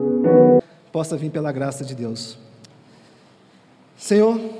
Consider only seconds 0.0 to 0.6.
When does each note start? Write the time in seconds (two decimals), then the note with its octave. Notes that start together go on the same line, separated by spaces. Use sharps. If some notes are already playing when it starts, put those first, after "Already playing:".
Already playing: C#3 B3 G#4
0.24 D#3 F#3 B3 F#4 B4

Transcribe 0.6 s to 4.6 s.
possa vir pela graça de Deus. Senhor,